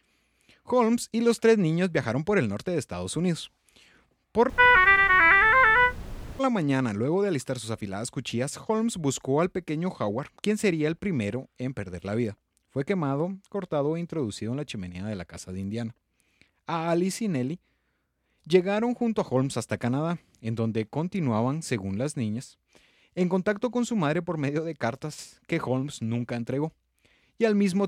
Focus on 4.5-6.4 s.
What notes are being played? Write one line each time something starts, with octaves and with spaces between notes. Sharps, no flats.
B4
F#4
G4
G4
F#4
E4
G4
A4
C5
A4
B4